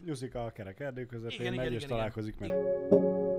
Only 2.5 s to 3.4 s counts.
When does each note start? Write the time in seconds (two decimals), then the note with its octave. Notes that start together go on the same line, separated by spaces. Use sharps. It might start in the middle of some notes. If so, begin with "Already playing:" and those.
Already playing: F#3 C#4 G#4 C#5
2.91 F#3 C#4 G#4 C#5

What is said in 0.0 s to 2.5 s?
Nyuszik a kerek erdő közepén, Igen, megy igen, és igen, találkozik igen.